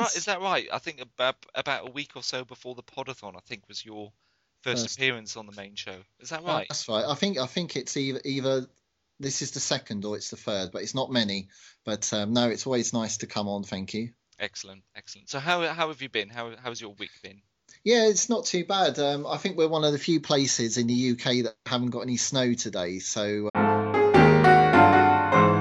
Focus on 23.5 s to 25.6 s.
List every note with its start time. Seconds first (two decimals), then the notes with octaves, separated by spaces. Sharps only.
23.55 G#2 F3 A3
23.94 G#4
24.14 D#2 D#3 G#3 G4
24.44 F#4
24.73 G2 D3 F#3 F4
24.93 F#4
25.32 G#2 E3 G#3 C5